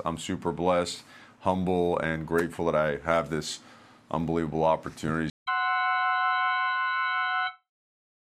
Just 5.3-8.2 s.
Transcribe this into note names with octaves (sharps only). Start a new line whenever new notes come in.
F#5 C6 E6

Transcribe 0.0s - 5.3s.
I'm super blessed, humble, and grateful that I have this unbelievable opportunity.